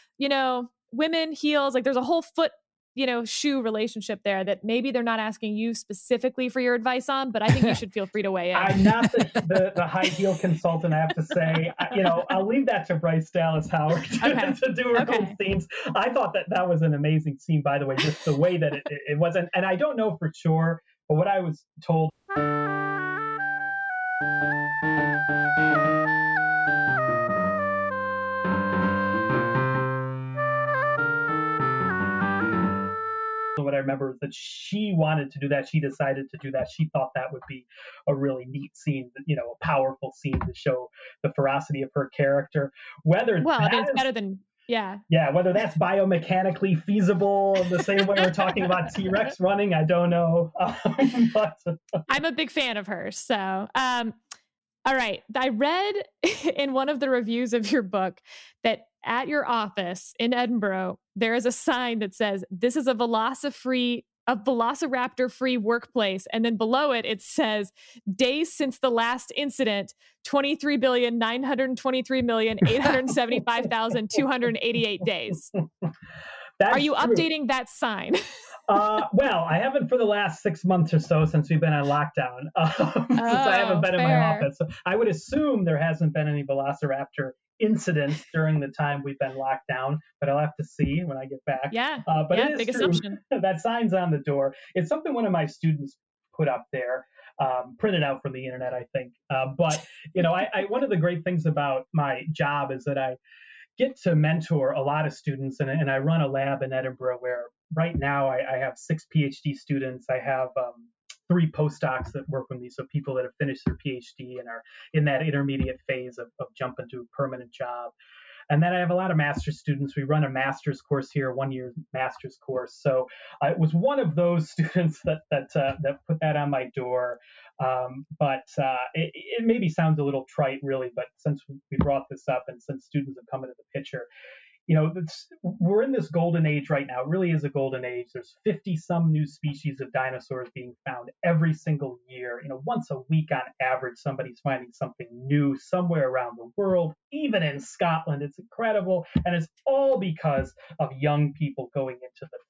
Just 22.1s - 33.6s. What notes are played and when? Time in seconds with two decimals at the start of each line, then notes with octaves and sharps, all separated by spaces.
22.30 G4
22.36 D3 A4
22.67 G4
22.98 F#4
23.18 A4
23.39 G5
23.59 G5
23.90 F#5
24.21 D3 G5
24.41 D3
24.52 A5
24.82 D#3 A5
24.97 D3
25.14 G5
25.28 D3
25.44 F#5
25.57 D#3
25.71 D3 D#5
25.84 D#3
26.06 A5
26.37 F#5
26.67 D3 G5
26.87 C3
26.98 D#5
27.08 A#2
27.28 G2 D#5
27.36 F#2
27.44 G2
27.59 D5
27.91 C5
28.45 F#2
28.51 G2
28.73 F#2
28.82 G2
29.13 A2
29.29 C3
29.33 A#2
29.55 C3
29.75 C3
30.37 D5
30.66 D5
30.74 C5
30.83 D5
30.98 D3 A#4
31.28 D#3 A4
31.59 C3 A4
31.80 F#2
31.90 F#4
32.00 G2
32.21 G2 G4
32.40 A2 A#4
32.52 F#2 A4
32.62 G2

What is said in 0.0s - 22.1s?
you know, women heels, like there's a whole foot you know shoe relationship there that maybe they're not asking you specifically for your advice on but i think you should feel free to weigh in i'm not the, the, the, high heel consultant i have to say I, you know i'll leave that to bryce dallas howard to, okay. to do her okay. own scenes i thought that that was an amazing scene by the way just the way that it, it wasn't and i don't know for sure but what I was told